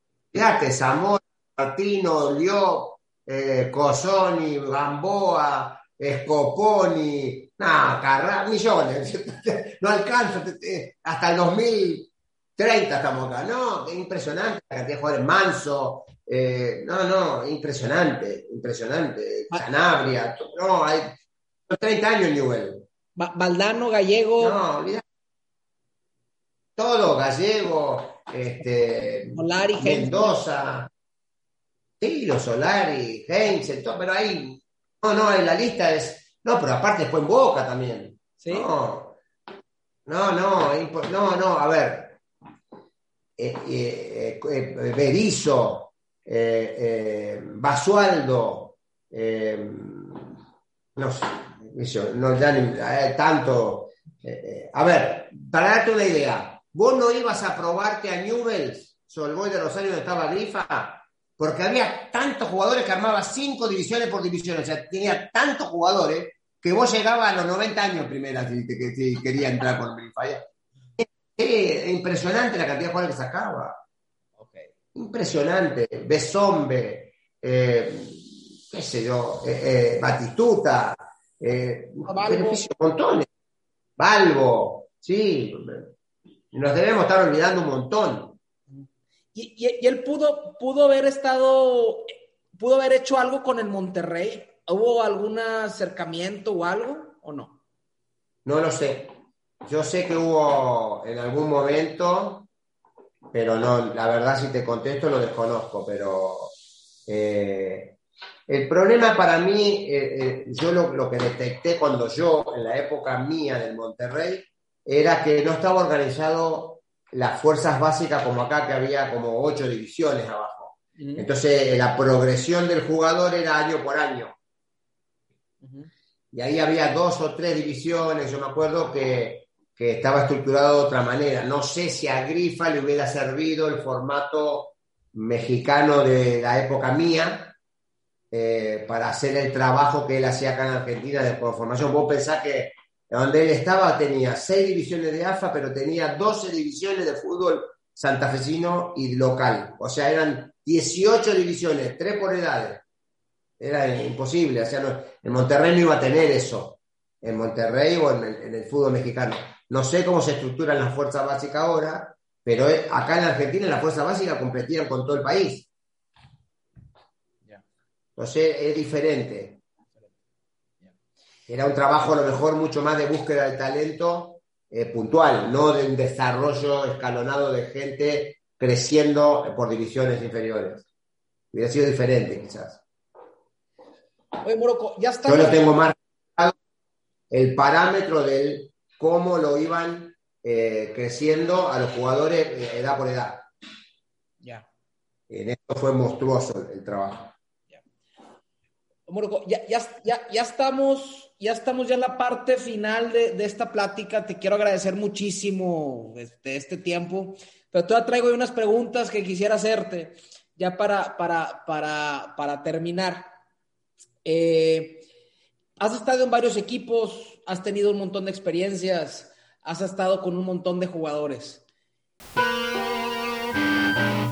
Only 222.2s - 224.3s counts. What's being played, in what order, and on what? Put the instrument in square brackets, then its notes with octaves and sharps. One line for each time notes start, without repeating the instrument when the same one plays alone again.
[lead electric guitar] A#3 [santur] B4
[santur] G4
[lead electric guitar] G#2 D4 [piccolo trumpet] G6
[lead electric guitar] A#2 G#3 [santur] D4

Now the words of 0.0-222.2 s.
Fíjate, Zamora, Martino, Lió, eh, Cosoni, Gamboa, Scoponi, no, millones. no alcanzo, hasta el 2000 30 estamos acá. No, es impresionante la cantidad de jugadores. Manso. Eh, no, no, impresionante, impresionante. Sanabria. No, hay 30 años en Newell. Valdano, Gallego. No, olvidá. Todo, Gallego, este, Solari, Mendoza. Sí, los Solari, Heinz, todo, pero ahí. No, no, en la lista es. No, pero aparte después en Boca también. Sí. No, no, no, no, no, a ver eh, eh, eh, Berizo, Basualdo, no sé, no ya tanto. a ver, para darte una idea, vos no ibas a probarte a Newells, Solboy de Rosario donde estaba Grifa, porque había tantos jugadores que armaba cinco divisiones por división, o sea, tenía tantos jugadores que vos llegabas a los 90 años primera si, si quería entrar con Grifa. Es impresionante la cantidad de jugadores que sacaba. Impresionante. Besombe, eh, qué sé yo, eh, eh, Batistuta, eh, montones. Balbo, sí. Nos debemos estar olvidando un montón. Y, él pudo, pudo haber estado, pudo haber hecho algo con el Monterrey. ¿Hubo algún acercamiento o algo o no? No lo sé. Yo sé que hubo en algún momento, pero no, la verdad si te contesto lo desconozco, pero eh, el problema para mí, eh, eh, yo lo, que detecté cuando yo, en la época mía del Monterrey, era que no estaba organizado las fuerzas básicas como acá, que había como ocho divisiones abajo. Entonces, la progresión del jugador era año por año. Y ahí había dos o tres divisiones, yo me acuerdo que que estaba estructurado de otra manera. No sé si a Grifa le hubiera servido el formato mexicano de la época mía, eh, para hacer el trabajo que él hacía acá en Argentina de formación. Vos pensás que donde él estaba tenía seis divisiones de AFA, pero tenía 12 divisiones de fútbol santafesino y local. O sea, eran 18 divisiones, tres por edades. Era imposible. O sea, en Monterrey no iba a tener eso. En Monterrey o en el, fútbol mexicano. No sé cómo se estructuran las fuerzas básicas ahora, pero acá en Argentina las fuerzas básicas competían con todo el país. Entonces es diferente. Era un trabajo a lo mejor mucho más de búsqueda de talento eh, puntual, no de un desarrollo escalonado de gente creciendo por divisiones inferiores. Hubiera sido diferente quizás. Oye, Moroco, ya está. Yo lo tengo más el parámetro del cómo lo iban eh, creciendo a los jugadores eh, edad por edad. Ya. En esto fue monstruoso el trabajo. Ya, ya, ya, ya, estamos, ya estamos ya en la parte final de, esta plática. Te quiero agradecer muchísimo este, este tiempo, pero todavía traigo unas preguntas que quisiera hacerte ya para, para, para, para terminar. Eh, has estado en varios equipos, has tenido un montón de experiencias, has estado con un montón de jugadores.